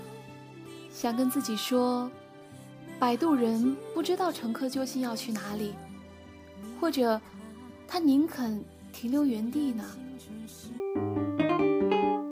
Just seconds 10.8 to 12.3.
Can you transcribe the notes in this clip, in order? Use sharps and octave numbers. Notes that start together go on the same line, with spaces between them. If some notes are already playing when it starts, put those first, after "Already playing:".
Already playing: G4
G#2
D4
D#3 D#4
F4
D4 G4
G3
G#4
D4